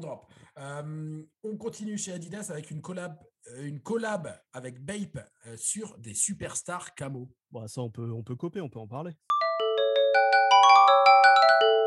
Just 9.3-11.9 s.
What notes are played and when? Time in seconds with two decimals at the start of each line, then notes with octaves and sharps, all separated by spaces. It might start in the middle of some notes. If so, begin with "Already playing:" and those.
Already playing: D6
9.41 E5
9.60 A4
9.78 C#5
9.96 C#5
10.14 G5 F#6
10.33 G5 F#6
10.51 G5 B5
10.63 C#6
10.69 G5
10.76 D6
10.88 C#5 E6
11.06 G5 E6
11.24 G5 F#6
11.36 E6
11.42 E5
11.49 F#6
11.61 A4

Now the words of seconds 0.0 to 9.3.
Euh, on continue chez Adidas avec une collab, euh, une collab avec Bape euh, sur des superstars camo. Bon, ça, on peut, on peut copier, on peut en parler.